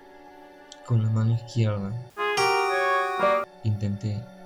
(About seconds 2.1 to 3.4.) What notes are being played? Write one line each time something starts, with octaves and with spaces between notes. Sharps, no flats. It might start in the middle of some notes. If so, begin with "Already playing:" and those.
F4 G#4
F#4 G4 A#4 D#6
C#5
A#3 B4 D5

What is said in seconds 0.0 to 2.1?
Con la mano izquierda